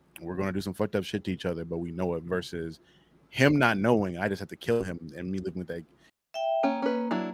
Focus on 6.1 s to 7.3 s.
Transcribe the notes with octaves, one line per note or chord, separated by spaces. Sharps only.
E5 G5
A#3 C#4 G5
C#4 B4
F#3 D4 E4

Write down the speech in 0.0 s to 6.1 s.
we're going to do some fucked up shit to each other, but we know it. Versus him not knowing, I just have to kill him, and me living with that.